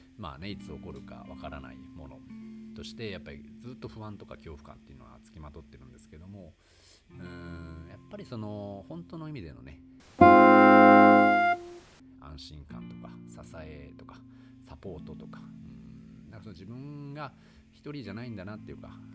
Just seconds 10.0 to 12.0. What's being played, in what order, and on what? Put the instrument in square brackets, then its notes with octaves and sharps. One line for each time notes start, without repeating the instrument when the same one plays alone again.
[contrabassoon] G#2 [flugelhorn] C4 [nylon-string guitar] F4 [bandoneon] F5